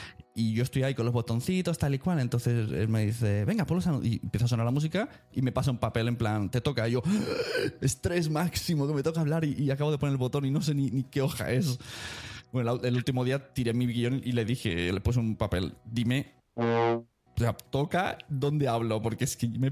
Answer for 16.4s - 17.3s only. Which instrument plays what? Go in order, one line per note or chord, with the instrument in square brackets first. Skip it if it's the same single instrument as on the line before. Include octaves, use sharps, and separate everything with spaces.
[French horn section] A#2